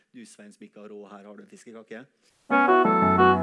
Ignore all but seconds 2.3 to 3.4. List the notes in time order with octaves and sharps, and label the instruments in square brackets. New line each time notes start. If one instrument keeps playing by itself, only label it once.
[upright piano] B3 [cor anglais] C#4
[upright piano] E4 [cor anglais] F#4
[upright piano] F#3 [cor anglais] A4
[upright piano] F#2
[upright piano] B3 [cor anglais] F#4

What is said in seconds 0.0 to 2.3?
du Svein som ikke har råd, her har du en fiskekake.